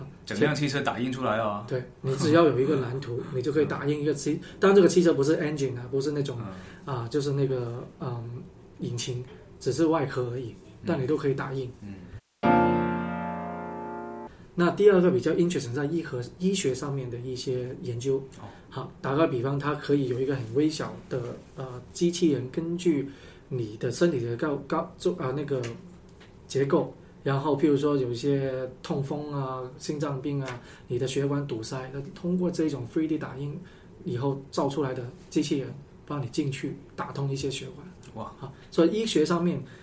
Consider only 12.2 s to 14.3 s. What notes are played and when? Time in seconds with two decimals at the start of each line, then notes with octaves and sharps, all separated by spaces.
12.43 F2 C#3 F3 A#3 D4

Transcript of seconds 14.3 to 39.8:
那第二个比较 interesting 在医和医学上面的一些研究，好，打个比方，它可以有一个很微小的呃机器人，根据你的身体的高高就啊那个结构，然后譬如说有一些痛风啊、心脏病啊，你的血管堵塞，那通过这种 3D 打印 以后造出来的机器人，帮你进去打通一些血管，哇，好，所以医学上面